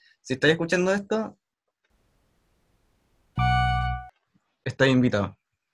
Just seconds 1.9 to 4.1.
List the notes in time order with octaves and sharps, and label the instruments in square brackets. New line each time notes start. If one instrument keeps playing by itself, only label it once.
[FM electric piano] B1 D6 [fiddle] F#5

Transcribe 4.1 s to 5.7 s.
estáis invitado.